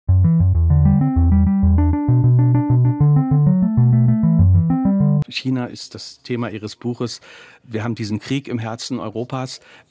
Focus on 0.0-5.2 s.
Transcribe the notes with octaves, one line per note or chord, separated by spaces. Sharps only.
F#2
E3
F#2
E2
D3
G3
C4
E2
G3
G3
E2
D4
D4
B2
B2
D4
D4
B2
D4
D3
C4
D3
F#3
A3
B2
A3
A3
E3
F#2
E3
C4
G3
D3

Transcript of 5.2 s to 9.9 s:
Äh, China ist das Thema Ihres Buches. Wir haben diesen Krieg im Herzen Europas.